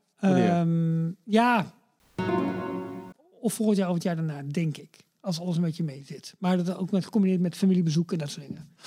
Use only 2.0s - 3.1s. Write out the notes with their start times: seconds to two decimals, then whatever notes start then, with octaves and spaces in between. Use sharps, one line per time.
2.18 F#3
2.28 F4
2.38 C#4
2.48 F#3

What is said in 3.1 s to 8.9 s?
of volgend jaar of het jaar daarna, denk ik. Als alles een beetje mee zit. Maar dat ook met gecombineerd met familiebezoek en dat soort dingen.